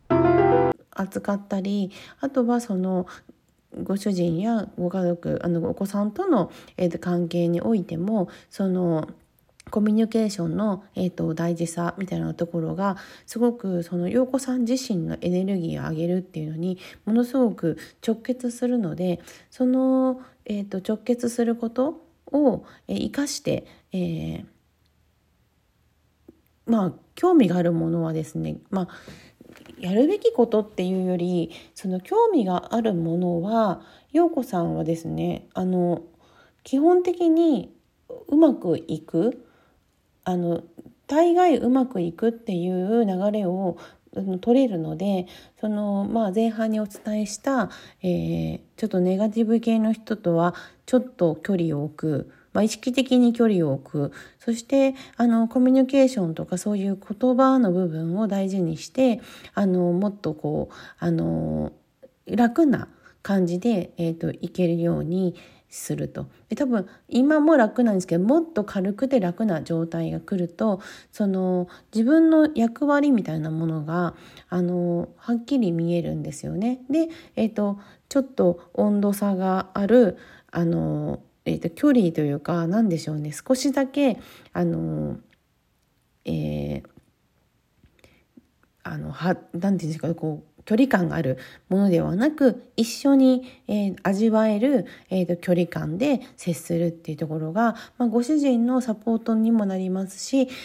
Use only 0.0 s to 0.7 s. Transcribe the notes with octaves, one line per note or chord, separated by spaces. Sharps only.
F2 C3 F3 E4
F4
G4
B4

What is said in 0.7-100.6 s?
扱ったりあとはそのご主人やご家族あのお子さんとの、えー、関係においてもそのコミュニケーションの、えーと、大事さみたいなところがすごくその陽子さん自身のエネルギーを上げるっていうのにものすごく直結するのでその、えーと、直結することを、え、生かして、えー、まあ興味があるものはですね、まあ、やるべきことっていうよりその興味があるものは陽子さんはですねあの基本的にうまくいくあの大概うまくいくっていう流れを取れるのでその、まあ、前半にお伝えした、えー、ちょっとネガティブ系の人とはちょっと距離を置く。まあ、意識的に距離を置く。そして、あの、コミュニケーションとかそういう言葉の部分を大事にして、あの、もっとこう、あの、楽な感じで、え、ー、と、いけるようにするとで多分今も楽なんですけどもっと軽くて楽な状態が来るとその自分の役割みたいなものがあのはっきり見えるんですよね。で、えーと、ちょっと温度差があるあの、えーと、距離というか何でしょうね少しだけあの、えー、あのはなんていうんですかこう距離感があるものではなく一緒に、えー、味わえる、えーと、距離感で接するっていうところが、まあ、ご主人のサポートにもなりますし、